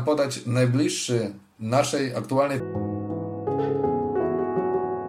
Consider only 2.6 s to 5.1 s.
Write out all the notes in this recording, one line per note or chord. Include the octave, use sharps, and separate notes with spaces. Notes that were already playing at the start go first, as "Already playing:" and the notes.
Already playing: G#2 E3 F#4
G#2
E3
C#3 G#4
A4
G#4
E2 G#4
F#4
E2 E4
F#4
F#3 F#4
F#4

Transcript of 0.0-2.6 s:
podać najbliższy naszej aktualnej